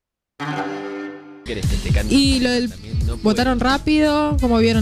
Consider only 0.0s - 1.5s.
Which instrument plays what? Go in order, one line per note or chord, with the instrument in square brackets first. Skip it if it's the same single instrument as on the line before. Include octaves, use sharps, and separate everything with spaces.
[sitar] C#3
D3
F2
F#2
G2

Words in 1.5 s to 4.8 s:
querés que te cante? Y lo del no votaron rápido, ¿cómo vieron